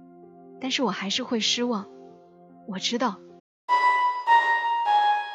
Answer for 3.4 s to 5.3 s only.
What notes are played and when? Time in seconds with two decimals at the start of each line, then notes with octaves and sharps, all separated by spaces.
3.70 B5
4.28 A#5
4.87 G#5